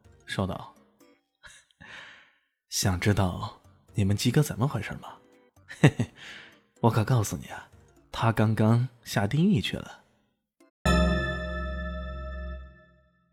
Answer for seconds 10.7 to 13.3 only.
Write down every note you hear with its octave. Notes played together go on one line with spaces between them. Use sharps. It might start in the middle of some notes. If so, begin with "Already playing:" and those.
C2 F3 D#5 E6 A6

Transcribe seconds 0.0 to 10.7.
说道：“想知道你们鸡哥怎么回事吗？嘿嘿。”我可告诉你啊，他刚刚下地狱去了。